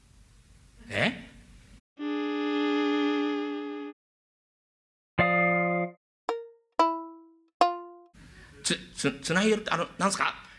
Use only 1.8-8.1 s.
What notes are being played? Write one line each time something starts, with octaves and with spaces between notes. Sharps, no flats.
D4 G#4
F3 D5 F5 D#6
A#4
E4
F4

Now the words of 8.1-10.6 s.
つつつないでるってあのなんすか？